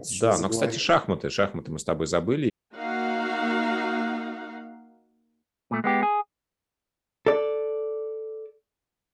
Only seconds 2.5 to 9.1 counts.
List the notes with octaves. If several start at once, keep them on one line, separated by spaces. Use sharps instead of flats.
A#3 D#4 F#4 F5 F#5
A#2 A3
G#3 B3 G4
G#4
A4 D5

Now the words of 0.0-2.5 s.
Да, но, кстати, шахматы. Шахматы мы с тобой забыли.